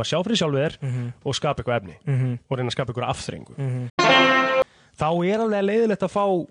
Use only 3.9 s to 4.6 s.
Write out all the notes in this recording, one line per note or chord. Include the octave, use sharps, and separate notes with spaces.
F4
A3
C4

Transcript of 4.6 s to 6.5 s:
þá er alveg leiðilegt að fá